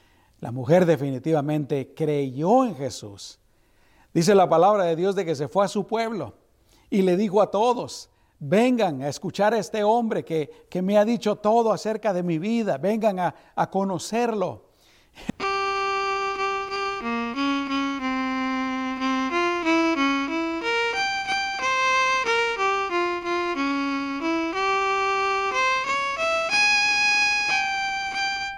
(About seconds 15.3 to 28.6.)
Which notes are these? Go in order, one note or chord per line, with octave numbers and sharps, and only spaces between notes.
G4
G4
G4
A#3
C#4
C#4
C4
C4
F4
E4
C#4
E4
A#4
G5
G5
C5
A#4
G4
F4
F4
C#4
E4
G4
C5
C#5
E5
G#5
G5
G5